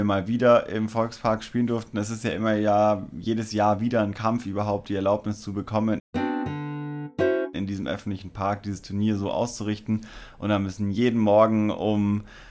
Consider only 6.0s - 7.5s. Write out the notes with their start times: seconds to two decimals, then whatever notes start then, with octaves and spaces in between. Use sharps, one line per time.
6.14 B3 C4 D4 F#4
6.46 D3
7.18 C#4 E4 F#4 C5